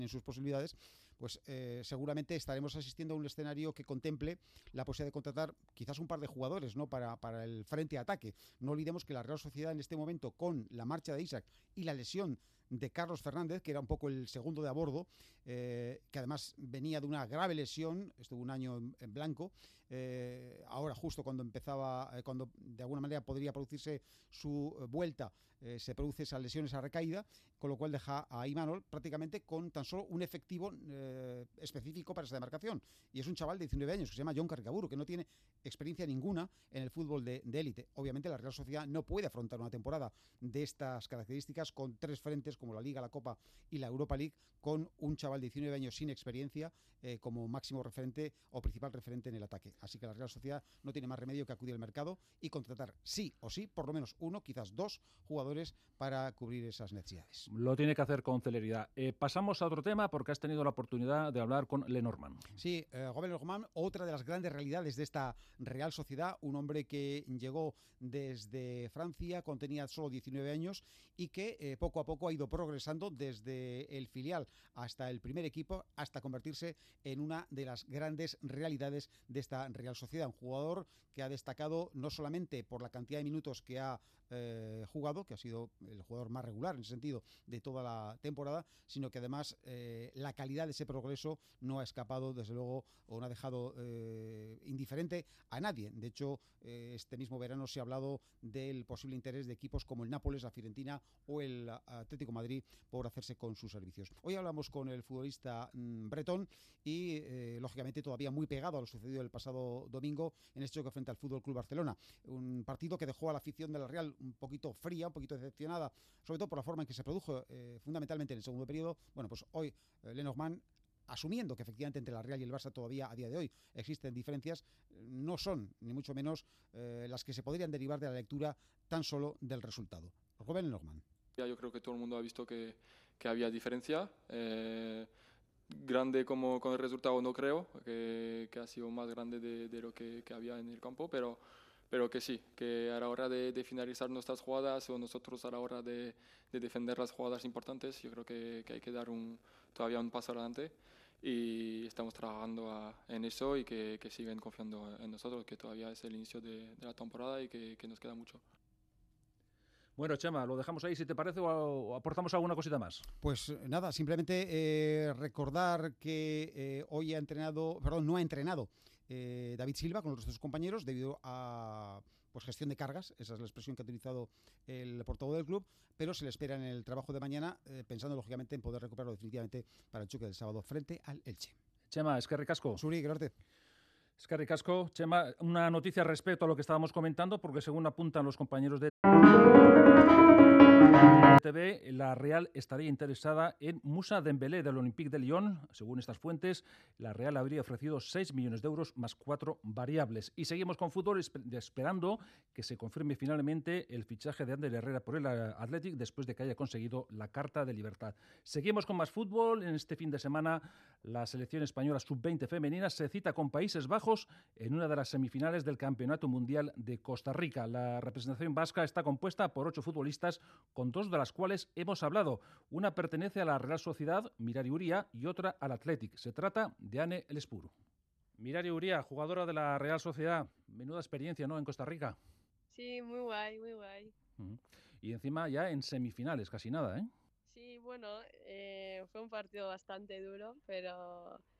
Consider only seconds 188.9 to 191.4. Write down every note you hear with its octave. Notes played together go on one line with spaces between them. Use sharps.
G3
E3
G#3
A#3
B3
C#4
C#4
D#4
C#4
D#4
E4
E4
D#4
C#4
C#4
D#3
C#3
D#3
C#3